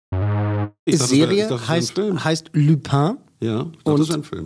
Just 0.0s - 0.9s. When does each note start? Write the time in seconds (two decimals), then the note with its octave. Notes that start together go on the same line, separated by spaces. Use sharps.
0.12 F#2
0.22 G#2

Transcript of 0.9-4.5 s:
Ich ist dachte, Serie, ich dachte, heißt, heißt Lupin. Ja, dachte, und das wäre ein Film.